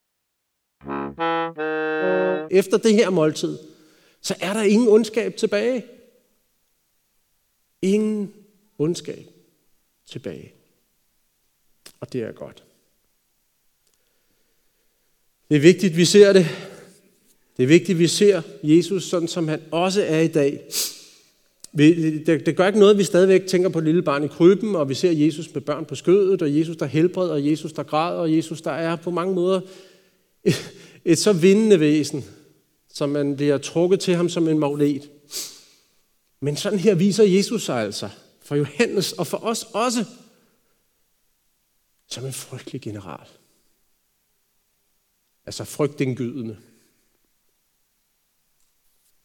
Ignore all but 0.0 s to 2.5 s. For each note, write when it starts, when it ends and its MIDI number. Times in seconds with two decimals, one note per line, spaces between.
0.84 1.07 37
1.19 1.46 52
1.58 2.44 51
2.02 2.34 54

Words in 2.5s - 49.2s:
Efter det her måltid, så er der ingen ondskab tilbage. Ingen ondskab tilbage. Og det er godt. Det er vigtigt, vi ser det. Det er vigtigt, vi ser Jesus sådan, som han også er i dag. Det, det gør ikke noget, at vi stadigvæk tænker på et lille barn i krybben, og vi ser Jesus med børn på skødet, og Jesus, der helbreder, og Jesus, der græder, og Jesus, der er på mange måder et, et så vindende væsen, som man bliver trukket til ham som en magnet. Men sådan her viser Jesus sig altså, for Johannes og for os også, som en frygtelig general. Altså frygtindgydende.